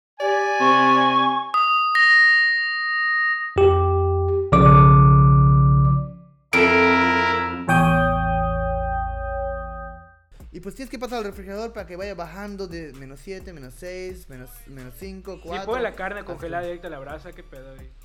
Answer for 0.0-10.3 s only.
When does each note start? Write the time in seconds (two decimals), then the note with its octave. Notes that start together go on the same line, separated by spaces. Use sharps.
0.20 G4 D5 G#5
0.60 C3 C#6
1.54 D#6
1.95 A#6
3.56 F2 G4
4.52 B1 C#3 F3 D5 D6
6.53 F2 E4 A#4 D7
7.67 A1 E2 C#5 G5 D#6 G6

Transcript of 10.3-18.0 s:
Y pues tienes que pasar al refrigerador para que vaya bajando de menos 7, menos 6, menos, menos 5, 4. Si pone la carne congelada directa a la brasa, qué pedo, güey.